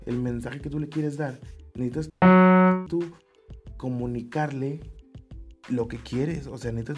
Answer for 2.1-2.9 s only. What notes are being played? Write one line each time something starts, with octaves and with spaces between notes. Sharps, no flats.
F#3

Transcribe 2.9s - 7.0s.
tú comunicarle lo que quieres. O sea, necesitas